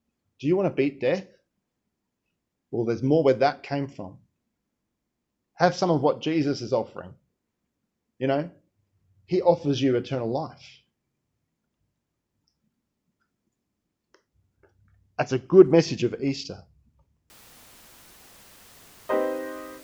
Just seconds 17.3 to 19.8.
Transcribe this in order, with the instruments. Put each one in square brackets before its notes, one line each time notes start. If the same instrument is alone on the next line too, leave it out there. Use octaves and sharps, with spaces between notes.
[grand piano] C4 D#4 G4 B4 C5 D#5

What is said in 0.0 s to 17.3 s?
Do you want to beat death? Well, there's more where that came from. Have some of what Jesus is offering. You know, he offers you eternal life. That's a good message of Easter.